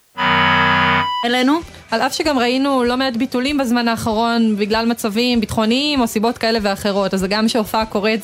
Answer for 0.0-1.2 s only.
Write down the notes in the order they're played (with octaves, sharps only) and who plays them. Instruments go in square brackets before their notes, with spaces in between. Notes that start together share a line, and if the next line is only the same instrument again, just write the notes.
[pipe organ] F#2 D#3 F#3 B3 B5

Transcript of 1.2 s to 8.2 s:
אלינו. על אף שגם ראינו לא מעט ביטולים בזמן האחרון בגלל מצבים ביטחוניים או סיבות כאלה ואחרות, אז גם שהופעה קורית